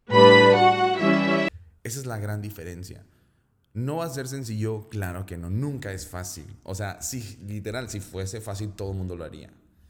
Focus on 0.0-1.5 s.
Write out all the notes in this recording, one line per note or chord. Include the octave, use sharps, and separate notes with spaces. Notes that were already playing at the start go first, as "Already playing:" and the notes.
A2 G3 D4 B4 B5
F#4 F#5
E3 G3 C#4 E4 E5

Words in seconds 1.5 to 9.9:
Esa es la gran diferencia. No va a ser sencillo, claro que no, nunca es fácil. O sea, si literal, si fuese fácil, todo el mundo lo haría.